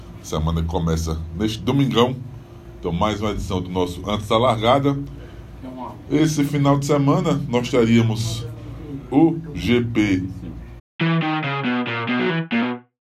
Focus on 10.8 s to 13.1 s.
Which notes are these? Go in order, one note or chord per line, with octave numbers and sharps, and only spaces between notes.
E3
D#3
C#3
B2
A#2
B2
F#3
E3
A#2
B2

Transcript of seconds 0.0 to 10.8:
Semana que começa neste domingão. Então, mais uma edição do nosso Antes da Largada. Esse final de semana nós teríamos o GP